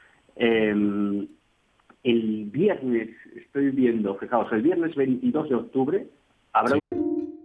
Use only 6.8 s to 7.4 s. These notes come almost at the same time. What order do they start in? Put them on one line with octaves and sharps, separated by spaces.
F4 D4 D#4